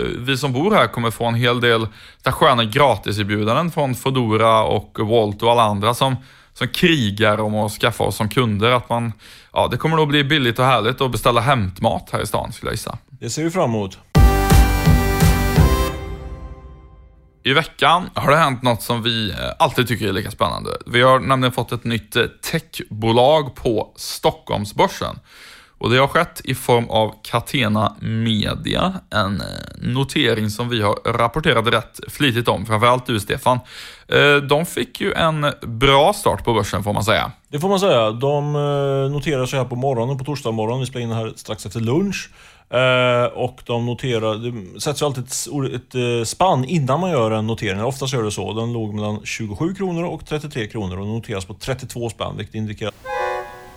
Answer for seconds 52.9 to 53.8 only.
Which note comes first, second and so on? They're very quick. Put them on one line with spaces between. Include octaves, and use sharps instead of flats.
C5 G#5 B4 D5 F#4